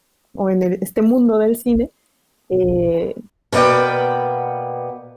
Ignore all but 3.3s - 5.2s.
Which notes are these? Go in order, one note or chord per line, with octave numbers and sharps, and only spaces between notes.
B2 A#3 B3 D5 G5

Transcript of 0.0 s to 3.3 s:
o en este mundo del cine, eh,